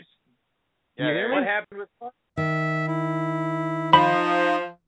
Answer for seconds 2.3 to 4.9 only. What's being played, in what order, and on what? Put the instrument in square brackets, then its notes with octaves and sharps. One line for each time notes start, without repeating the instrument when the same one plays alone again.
[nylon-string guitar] D#3 [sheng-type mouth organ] E5
[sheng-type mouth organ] E4
[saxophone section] F3 [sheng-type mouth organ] D#4 D#5 [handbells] B5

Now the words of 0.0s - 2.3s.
He's- You What happened with